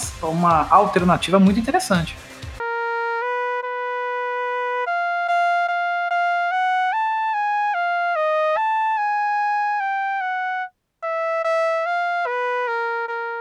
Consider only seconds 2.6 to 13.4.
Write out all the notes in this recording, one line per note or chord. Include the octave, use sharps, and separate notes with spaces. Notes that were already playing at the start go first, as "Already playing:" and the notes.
Already playing: A#4
B4
B4
F5
F5
F5
F5
F#5
A5
G#5
F5
D#5
A5
G#5
G5
F#5
E5
E5
F5
B4
A#4
A#4